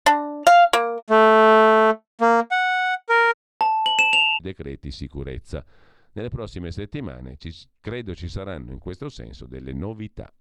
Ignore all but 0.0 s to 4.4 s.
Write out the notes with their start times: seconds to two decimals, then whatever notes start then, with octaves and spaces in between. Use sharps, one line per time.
0.06 D4
0.47 F5
0.73 A#3
1.10 A3
2.21 A#3
2.51 F#5
3.09 A#4
3.61 A5
3.86 F#7
3.99 E7
4.13 F7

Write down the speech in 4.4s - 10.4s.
decreti sicurezza. Nelle prossime settimane ci, credo ci saranno in questo senso delle novità.